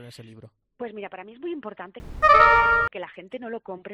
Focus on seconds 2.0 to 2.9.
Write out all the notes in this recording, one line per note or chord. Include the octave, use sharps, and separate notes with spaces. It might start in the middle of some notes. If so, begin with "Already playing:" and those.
D#5
D5
A4
A#4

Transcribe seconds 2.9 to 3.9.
que la gente no lo compre